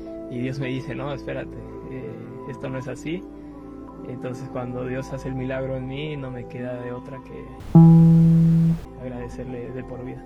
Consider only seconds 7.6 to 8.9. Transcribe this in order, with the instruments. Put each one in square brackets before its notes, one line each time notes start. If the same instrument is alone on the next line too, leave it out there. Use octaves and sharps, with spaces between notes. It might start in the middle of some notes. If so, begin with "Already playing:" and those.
[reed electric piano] E3